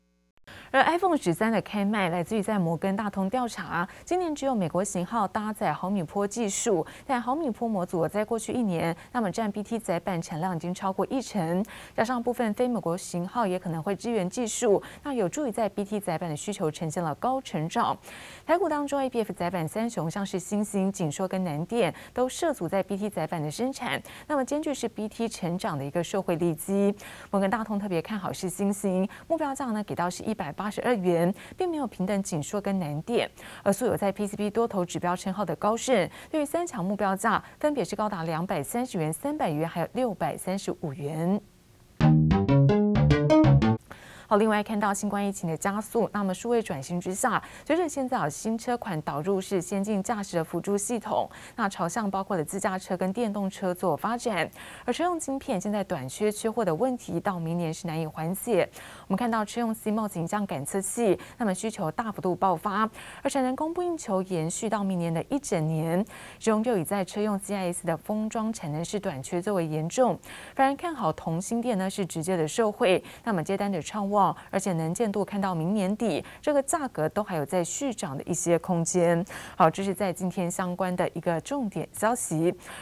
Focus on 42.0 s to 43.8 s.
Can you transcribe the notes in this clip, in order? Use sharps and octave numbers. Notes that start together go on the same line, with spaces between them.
D#2
G2
C#3
G#3
D2
D3
D#4
C#2
A2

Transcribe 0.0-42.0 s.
而 iPhone 十三的开卖来自于在摩根大通调查，今年只有美国型号搭载毫米波技术，但毫米波模组在过去一年，那么占 BT 载板产量已经超过一成，加上部分非美国型号也可能会支援技术，那有助于在 BT 载板的需求呈现了高成长。台股当中，ABF 载板三雄像是星星、景硕跟南电都涉足在 BT 载板的生产，那么兼具是 BT 成长的一个社会利基。摩根大通特别看好是星星，目标价呢给到是一百八十二元，并没有平等紧缩跟难点，而素有在 PCB 多头指标称号的高盛，对于三强目标价分别是高达两百三十元、三百元，还有六百三十五元。